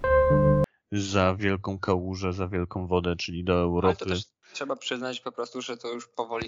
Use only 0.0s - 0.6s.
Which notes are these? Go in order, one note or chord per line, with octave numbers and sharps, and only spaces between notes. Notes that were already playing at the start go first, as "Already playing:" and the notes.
D2 C5
D3 G3